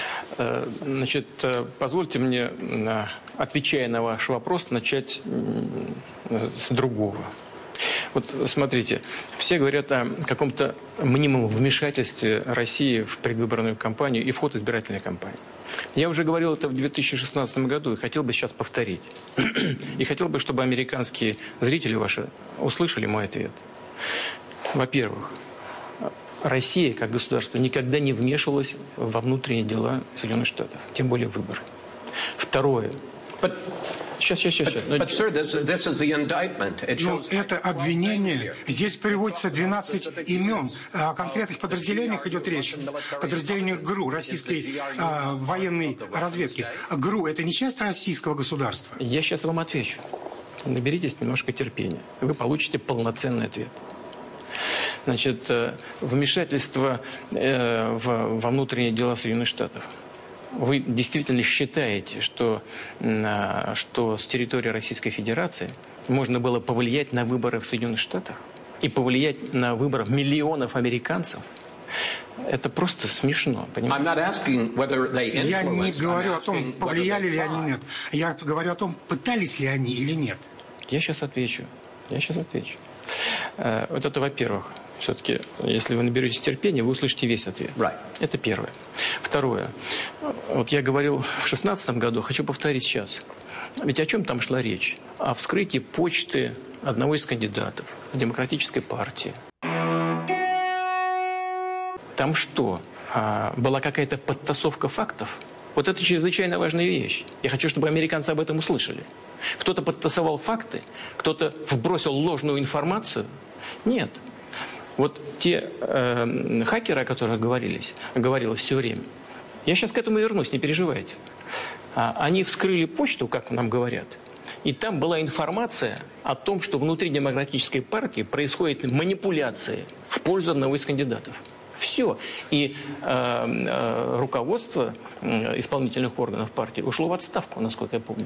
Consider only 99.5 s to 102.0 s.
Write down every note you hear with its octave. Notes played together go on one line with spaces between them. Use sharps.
E2 E3
F#4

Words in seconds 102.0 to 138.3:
Там что? А, была какая-то подтасовка фактов? Вот это чрезвычайно важная вещь. Я хочу, чтобы американцы об этом услышали. Кто-то подтасовал факты, кто-то вбросил ложную информацию. Нет. Вот те э, хакеры, о которых говорились, говорилось все время, я сейчас к этому вернусь, не переживайте. А, они вскрыли почту, как нам говорят, и там была информация о том, что внутри демократической партии происходят манипуляции в пользу одного из кандидатов. Все. И э, э, руководство э, исполнительных органов партии ушло в отставку, насколько я помню.